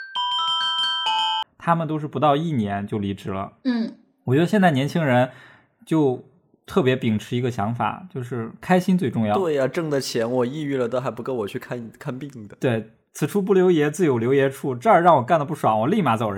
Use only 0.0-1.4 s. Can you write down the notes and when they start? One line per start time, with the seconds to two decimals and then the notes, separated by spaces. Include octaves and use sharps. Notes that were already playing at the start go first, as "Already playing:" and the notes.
Already playing: G6
0.15 B5 G7
0.32 G7
0.39 E6
0.48 G7
0.61 G6 G7
0.78 G6 G7
1.06 A5 F#7
1.19 G7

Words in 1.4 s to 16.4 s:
他们都是不到一年就离职了。嗯，我觉得现在年轻人就特别秉持一个想法，就是开心最重要。对呀，挣的钱我抑郁了都还不够我去看看病的。对，此处不留爷自有留爷处，这儿让我干的不爽，我立马走人。